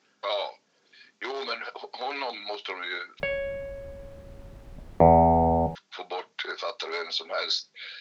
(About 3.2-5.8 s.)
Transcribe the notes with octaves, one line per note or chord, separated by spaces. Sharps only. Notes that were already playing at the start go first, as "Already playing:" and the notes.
C#5
E2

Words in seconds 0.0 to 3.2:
Ja. Jo, men honom måste de ju